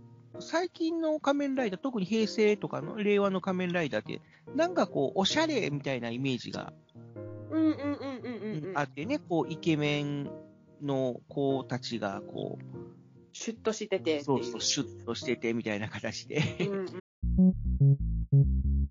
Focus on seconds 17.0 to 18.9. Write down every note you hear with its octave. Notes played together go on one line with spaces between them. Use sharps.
A#1
F#3
D1
B1
C#3
A1
C#3
C2
C#2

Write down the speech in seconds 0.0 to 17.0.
う、最近の仮面ライダー、特に平成とかの令和の仮面ライダーって、なんかこう、おしゃれみたいなイメージがうんうんうんうんうんうん。あってね、こう、イケメンの子たちが、こシュッとしててそうそう、シュッとしててみたいな形で。